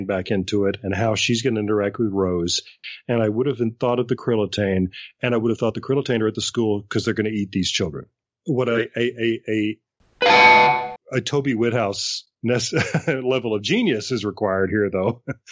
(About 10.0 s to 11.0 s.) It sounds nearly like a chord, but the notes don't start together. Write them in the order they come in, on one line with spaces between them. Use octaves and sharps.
B4 F5 A5 F#5